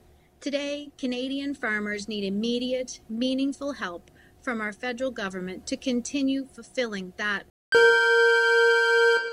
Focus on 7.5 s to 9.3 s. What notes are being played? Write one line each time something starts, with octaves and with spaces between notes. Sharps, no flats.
A#4 G6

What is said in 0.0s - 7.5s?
Today, Canadian farmers need immediate, meaningful help from our federal government to continue fulfilling that